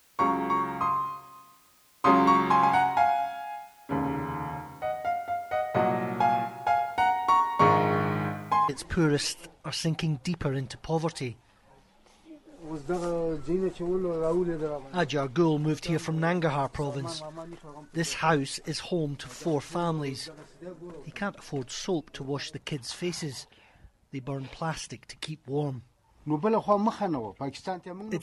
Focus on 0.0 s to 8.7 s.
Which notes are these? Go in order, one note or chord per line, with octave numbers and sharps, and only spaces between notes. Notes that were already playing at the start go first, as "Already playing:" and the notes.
C#2 C#3 F#3 A#5 C#6
A#5 C#6
C6 D#6
C#2 C#3 F#3 C6 D#6
A#5 C#6
G#5 C6
G#5
F#5 A#5
F5 G#5
F1 D#2 C#3
D#5 F#5
F5
F5
D#5 F#5
C2 A#2 F#3 D#5 F#5
F5 G#5
F5 G#5
F#5 A#5
A#5 C#6
A#1 G#2 D#3 G#3 A#5 C#6
G#5 C6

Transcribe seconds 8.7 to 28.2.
its poorest are sinking deeper into poverty. Ajar Gul moved here from Nangarhar province. This house is home to four families. He can't afford soap to wash the kids' faces. They burn plastic to keep warm. It